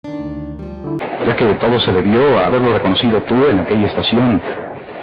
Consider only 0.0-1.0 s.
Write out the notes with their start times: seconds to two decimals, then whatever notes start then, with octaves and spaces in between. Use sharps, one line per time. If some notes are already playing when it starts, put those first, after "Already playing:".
0.04 D#3 D4
0.19 D2
0.59 F3 G3
0.84 D3 E4